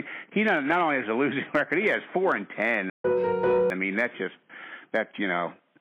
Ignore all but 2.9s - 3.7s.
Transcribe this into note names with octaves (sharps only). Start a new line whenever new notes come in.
F#3 B4
A#4
F#3 B4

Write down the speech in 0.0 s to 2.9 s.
he not only has a losing record, he has four and ten.